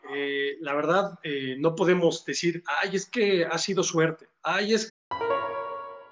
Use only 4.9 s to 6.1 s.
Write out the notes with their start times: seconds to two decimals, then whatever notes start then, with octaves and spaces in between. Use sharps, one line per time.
5.11 B5
5.21 A#4
5.30 C#5